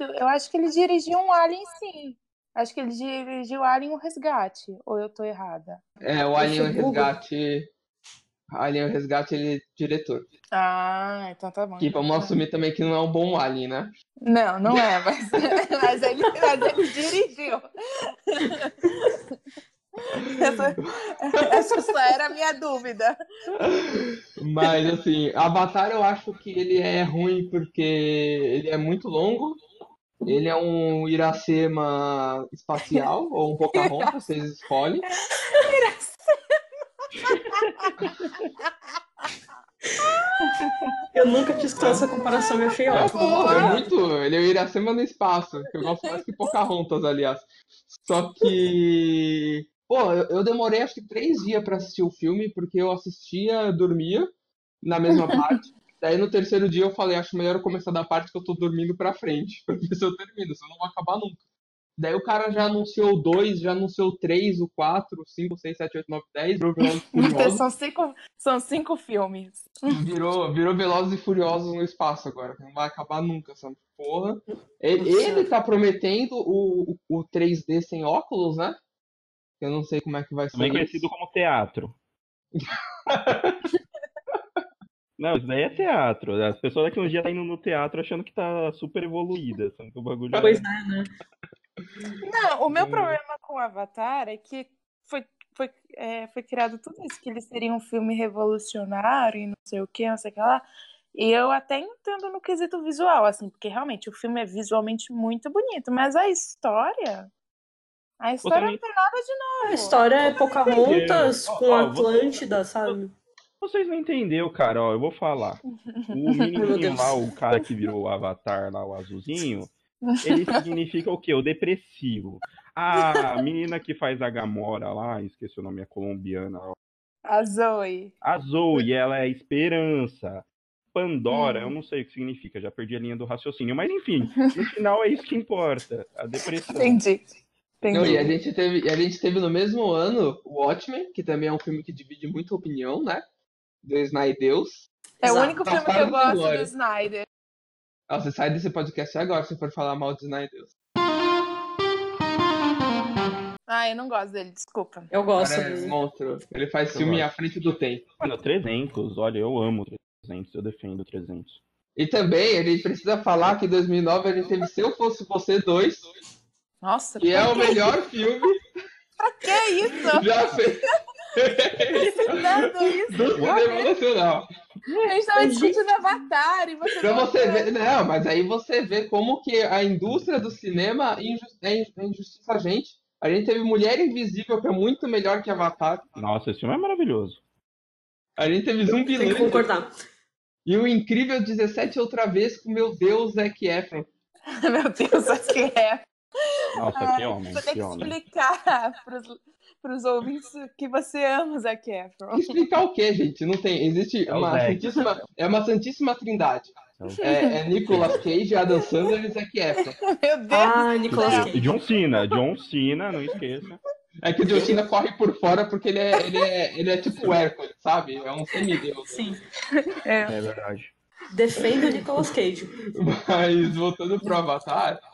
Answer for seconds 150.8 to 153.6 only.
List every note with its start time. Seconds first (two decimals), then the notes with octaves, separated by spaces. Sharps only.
150.97 F4
151.08 D#4
151.20 F4
151.79 G4
152.21 D#4
152.40 F4
152.50 D#4
152.62 D4
152.80 C4
152.89 A#3
153.17 G3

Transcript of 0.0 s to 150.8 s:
Eu acho que ele dirigiu um Alien sim. Acho que ele dirigiu Alien o Resgate. Ou eu tô errada? É, o Alien o. Resgate. Alien o Resgate, ele é diretor. Ah, então tá bom. Que vamos assumir também que não é um bom Alien, né? Não, não é, mas, mas, ele, mas ele dirigiu. Essa, essa só era a minha dúvida. Mas assim, Avatar eu acho que ele é ruim porque ele é muito longo. Ele é um Iracema espacial ou um Pocahontas, vocês escolhem. Eu nunca tinha escutado essa comparação e achei É, ótimo. é muito. Ele é o Iracema no espaço, que eu gosto mais que Pocahontas, aliás. Só que. Pô, eu, eu demorei acho que três dias pra assistir o filme, porque eu assistia, dormia na mesma parte. Daí no terceiro dia eu falei, acho melhor eu começar da parte que eu tô dormindo pra frente, ver se eu termino, senão não vai acabar nunca. Daí o cara já anunciou o 2, já anunciou o 3, o 4, o 5, 6, 7, 8, 9, 10, virou Velozes e Furiosos, São cinco, são cinco filmes. virou, virou Velozes e Furiosos no espaço agora, que não vai acabar nunca essa porra. Ele, ele tá prometendo o, o, o 3D sem óculos, né? Eu não sei como é que vai ser Também conhecido como teatro. Não, isso daí é teatro. As pessoas daqui uns dias tá indo no teatro achando que tá super evoluída, sendo que o bagulho é- Pois é, né? Não, o meu Hum. problema com o Avatar é que foi, foi, é, foi criado tudo isso, que ele seria um filme revolucionário e não sei o que, não sei o que lá. E eu até entendo no quesito visual, assim, porque realmente o filme é visualmente muito bonito, mas a história. A história nem- não tem nada de novo. A história é Pocahontas com ó, você- Atlântida, sabe? Vocês não entenderam, cara, ó, eu vou falar. O menininho lá, o cara que virou o avatar lá, o azulzinho, ele significa o quê? O depressivo. A menina que faz a Gamora lá, esqueci o nome, é colombiana. A Zoe. A Zoe, ela é esperança. Pandora, Hum. eu não sei o que significa, já perdi a linha do raciocínio. Mas enfim, no final é isso que importa. A depressão. Entendi. Não, Entendi. e a gente teve, e a gente teve no mesmo ano o Watchmen, que também é um filme que divide muita opinião, né? Do Snydeus. É o Exato. único filme que eu gosto do. Snyder. Ah, você sai desse podcast agora se for falar mal de Snydeus.